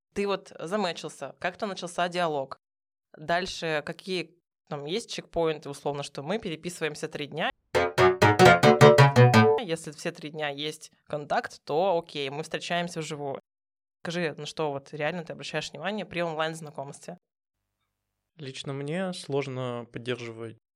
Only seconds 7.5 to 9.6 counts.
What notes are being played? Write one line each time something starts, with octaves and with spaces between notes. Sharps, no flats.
F2 F3
F#2 F#3
G#2 G#3
F#3
F2 F3
D2 D3
D2 D3
C#3
B2
A2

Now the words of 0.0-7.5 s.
Ты вот замечился, как-то начался диалог. Дальше какие там есть чекпоинты, условно, что мы переписываемся три дня.